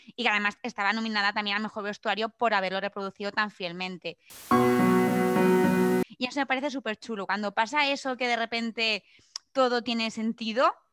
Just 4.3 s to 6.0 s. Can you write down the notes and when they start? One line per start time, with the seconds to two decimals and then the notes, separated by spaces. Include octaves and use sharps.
4.51 B2 C#6
4.79 F#3
5.07 F#3
5.36 F#3
5.64 F#3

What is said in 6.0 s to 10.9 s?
Y eso me parece súper chulo. Cuando pasa eso que de repente todo tiene sentido,